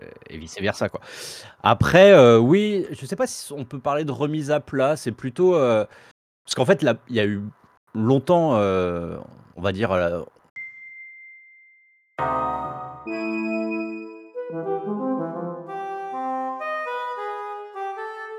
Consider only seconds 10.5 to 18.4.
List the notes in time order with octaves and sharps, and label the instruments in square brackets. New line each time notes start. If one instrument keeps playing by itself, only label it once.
[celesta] C7
[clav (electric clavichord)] D2 C3 D#4 [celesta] F#5 A#5 [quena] D#6
[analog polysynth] A3 E4 D#7
[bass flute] B4
E3
G4
G#3
C4
E3
F3
[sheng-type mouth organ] G4
C4
D#5
B4
G#4
G4
A4